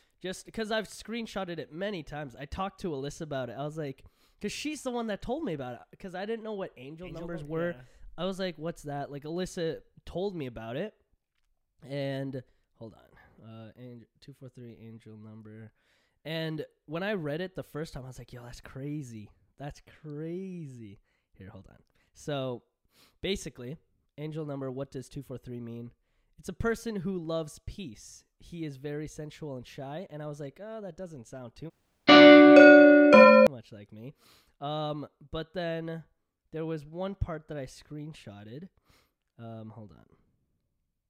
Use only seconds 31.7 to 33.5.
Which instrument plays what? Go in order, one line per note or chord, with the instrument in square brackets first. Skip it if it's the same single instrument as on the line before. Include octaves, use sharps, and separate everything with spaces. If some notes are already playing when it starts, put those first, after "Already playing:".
[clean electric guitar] D4 F#4 D5
[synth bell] C#5
A3 C5